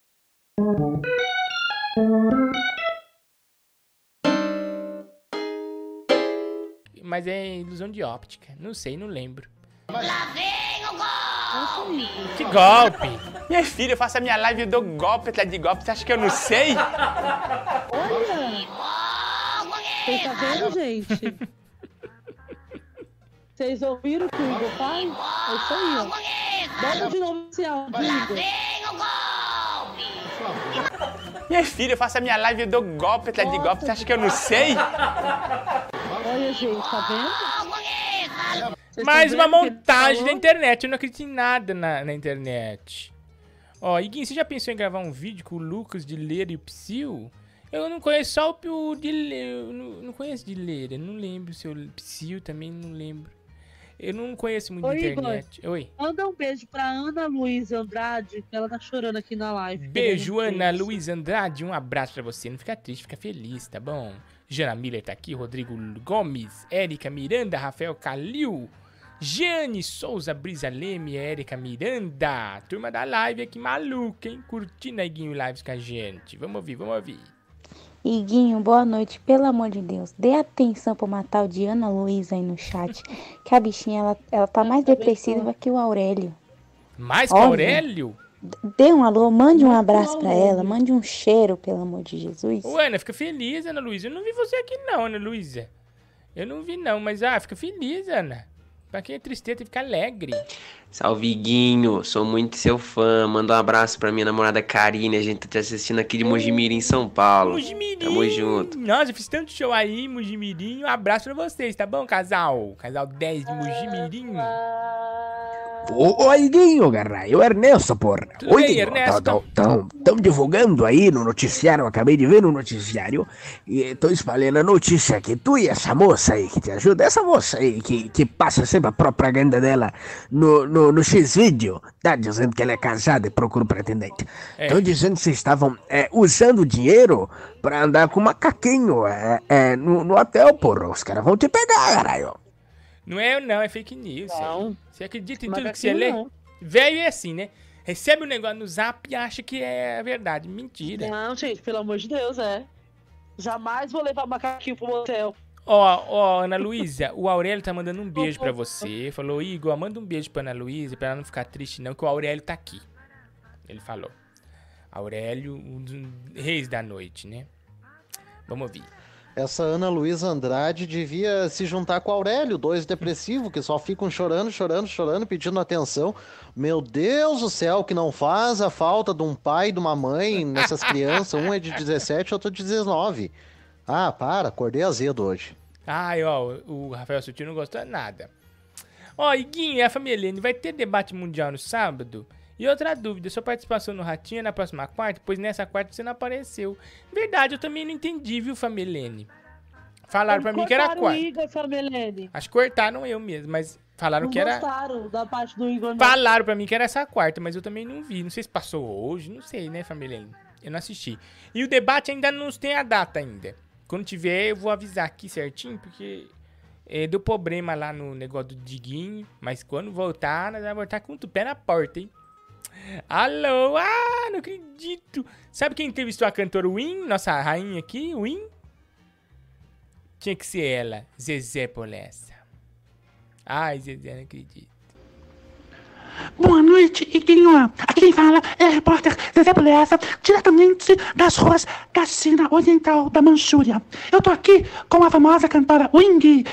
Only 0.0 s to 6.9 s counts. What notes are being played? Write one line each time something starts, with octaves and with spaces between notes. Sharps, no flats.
G#3
D3
B4
F#5
F6
G#5
A3
C4
F#5
E5
G3 C4 D4 D#4
D#4 G#4
E4 G4 G#4 C5 D5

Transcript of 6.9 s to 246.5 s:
Mas é ilusão de óptica. Não sei, não lembro. Lá vem o golpe. Que golpe! Minha filha, eu faço a minha live e eu dou golpe atrás de golpe. Você acha que eu não sei? Olha! Vocês tá vendo, gente? Vocês ouviram o que o Igor faz? É isso aí, ó. Bota de novo esse áudio, Igor. Minha filha, eu faço a minha live e dou golpe atrás de golpe. Você acha que eu não sei? Olha, gente, tá vendo? Vocês Mais uma montagem da internet. Eu não acredito em nada na, na internet. Ó, Iguinho, você já pensou em gravar um vídeo com o Lucas de Leira e o Psyu? Eu não conheço só o de Leira. Eu não, não conheço de Leira. Não lembro se o Psyu também não lembro. Eu não conheço muito Ô, de Igor, internet. Oi. Manda um beijo pra Ana Luísa Andrade, que ela tá chorando aqui na live. Beijo, Ana. Luiz Andrade. Um abraço pra você. Não fica triste, fica feliz, tá bom? Jana Miller tá aqui, Rodrigo Gomes, Érica Miranda, Rafael Calil, Jane Souza, Brisa Leme, Érica Miranda. Turma da live aqui maluca, hein? Curtindo a Iguinho Lives com a gente. Vamos ouvir, vamos ouvir. Iguinho, boa noite. Pelo amor de Deus, dê atenção pro Matal de Ana Luísa aí no chat. Que a bichinha, ela, ela tá mais depressiva que o Aurélio. Mais que Olha. Aurélio? Dê um alô, mande um abraço pra ela, mande um cheiro, pelo amor de Jesus. Ô, Ana, fica feliz, Ana Luísa. Eu não vi você aqui não, Ana Luísa. Eu não vi não, mas ah, fica feliz, Ana. Pra quem é tristeza, tem que ficar alegre. Salve, Guinho. Sou muito seu fã. Manda um abraço pra minha namorada Karine. A gente tá te assistindo aqui de Mojimirim, em São Paulo. Mojimirim. Tamo junto. Nossa, eu fiz tanto show aí, Mujimirim. Um abraço pra vocês, tá bom, casal? Casal 10 de Mujimirim. Ô, ô Iguinho, caralho, o Ernesto, porra. Tudo Oi, bem, Ernesto? Estão divulgando aí no noticiário, eu acabei de ver no noticiário, e estão espalhando a notícia que tu e essa moça aí que te ajuda, essa moça aí que, que passa sempre a propaganda dela no, no, no X-Vídeo, tá dizendo que ela é casada e procura um pretendente. É. Estão dizendo que vocês estavam é, usando dinheiro pra andar com macaquinho é, é, no, no hotel, porra. Os caras vão te pegar, caralho. Não é eu não, é fake news. Não. Você acredita em tudo que você lê? Velho é assim, né? Recebe um negócio no zap e acha que é verdade. Mentira. Não, gente, pelo amor de Deus, é. Jamais vou levar macaquinho pro motel. Ó, ó, Ana Luísa, o Aurélio tá mandando um beijo pra você. Falou, Igor, manda um beijo pra Ana Luísa, pra ela não ficar triste não, que o Aurélio tá aqui. Ele falou. Aurélio, um dos reis da noite, né? Vamos ouvir. Essa Ana Luísa Andrade devia se juntar com o Aurélio, dois depressivos que só ficam chorando, chorando, chorando, pedindo atenção. Meu Deus do céu, que não faz a falta de um pai e de uma mãe nessas crianças. Um é de 17, outro de 19. Ah, para, acordei azedo hoje. Ai, ó, o Rafael Sutil não gostou nada. Ó, Iguinho e a família Helene, vai ter debate mundial no sábado? E outra dúvida, sua participação no Ratinho é na próxima quarta? Pois nessa quarta você não apareceu. Verdade, eu também não entendi, viu, família Helene? Falaram pra mim que era quarta. Igor, Famelene. Acho que cortaram eu mesmo, mas falaram Não que era... gostaram da parte do Igor. não. Falaram pra mim que era essa quarta, mas eu também não vi. Não sei se passou hoje, não sei, né, família? Eu não assisti. E o debate ainda não tem a data ainda. Quando tiver, eu vou avisar aqui certinho, porque é, deu problema lá no negócio do Diguinho. Mas quando voltar, nós vamos voltar com o pé na porta, hein? Alô? Ah, não acredito. Sabe quem entrevistou a cantora Win? Nossa rainha aqui, Win? Tinha que ser ela, Zezé Polessa. Ai, Zezé, não acredito. Boa noite, Iguinho. Aqui fala é repórter Zezé Polessa, diretamente das ruas da China Oriental da Manchúria. Eu tô aqui com a famosa cantora Wing.